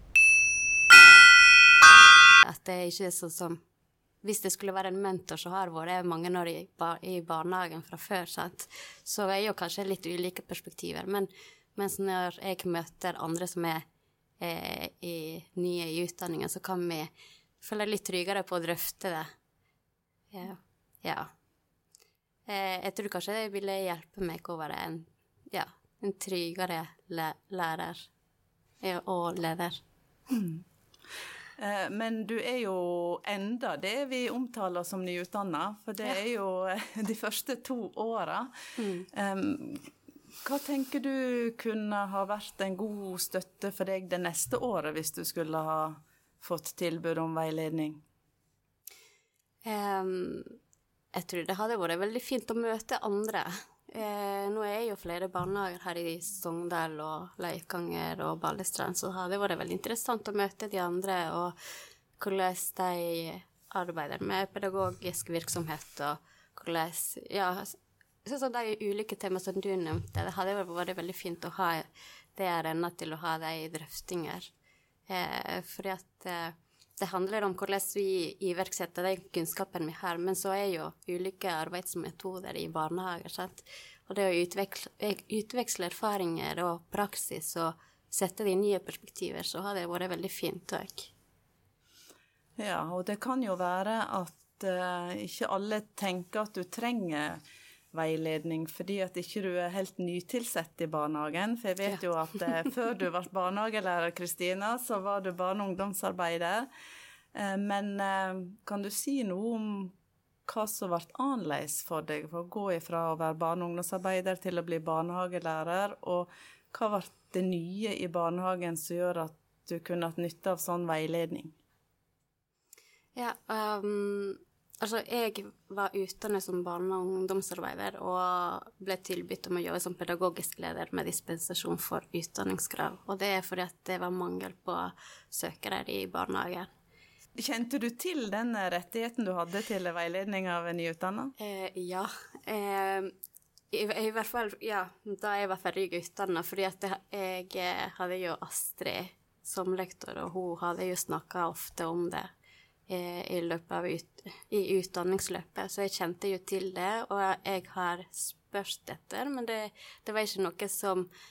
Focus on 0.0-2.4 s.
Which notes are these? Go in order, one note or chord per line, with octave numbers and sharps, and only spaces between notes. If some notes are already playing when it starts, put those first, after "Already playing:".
E7
F6 F#6 B6 D#7 E7
C#6 D#6 F#6 G6